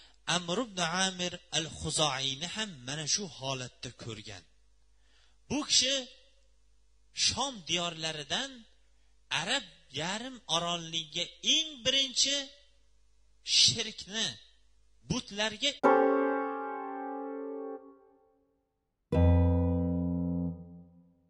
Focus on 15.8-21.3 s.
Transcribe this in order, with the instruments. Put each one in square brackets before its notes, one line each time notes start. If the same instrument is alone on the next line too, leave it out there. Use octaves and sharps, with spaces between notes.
[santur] C#4 G4 A4 C5
[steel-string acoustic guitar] F2 B4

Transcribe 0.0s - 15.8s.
amr ibn amir al huzoiyni ham mana shu holatda ko'rgan. Bu kishi shom diyorlaridan arab yarim orolligiga eng birinchi shirkni butlarga